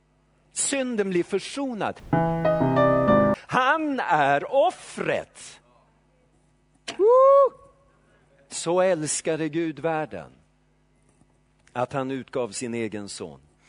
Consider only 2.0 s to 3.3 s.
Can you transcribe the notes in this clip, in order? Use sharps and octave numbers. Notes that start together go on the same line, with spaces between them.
E3
D#5
C3
D5
G#1 D5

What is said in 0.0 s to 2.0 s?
Synden blir försonad.